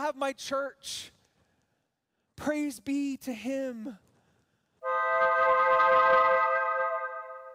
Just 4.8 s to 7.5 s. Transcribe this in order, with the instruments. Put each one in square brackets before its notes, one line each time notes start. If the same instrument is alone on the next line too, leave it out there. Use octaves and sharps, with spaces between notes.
[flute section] C5 E5 A5 D#6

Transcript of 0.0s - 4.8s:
have my church. Praise be to Him.